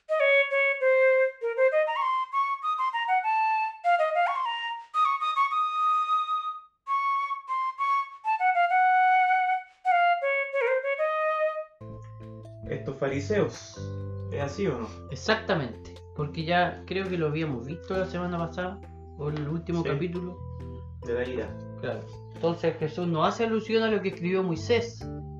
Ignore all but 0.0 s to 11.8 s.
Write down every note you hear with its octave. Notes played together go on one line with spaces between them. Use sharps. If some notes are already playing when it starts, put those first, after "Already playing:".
D#5
C#5
C#5
C5
A#4
C5
D#5
A#5
C#6
C6
C#6
D#6
C6
A#5
F#5
A5
F5
D#5
F5
C#6
C6
A#5
D#6
C#6
D#6
C#6
D#6
C#6
C6
C#6
A5
F#5
F5
F#5
F#5
F5
C#5
C#5
A#4
C5
C#5
D#5